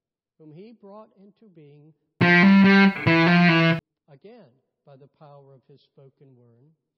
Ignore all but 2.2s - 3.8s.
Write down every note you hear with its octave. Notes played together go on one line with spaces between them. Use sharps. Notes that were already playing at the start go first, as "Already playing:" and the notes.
F3
G3
G3
E3
F3
E3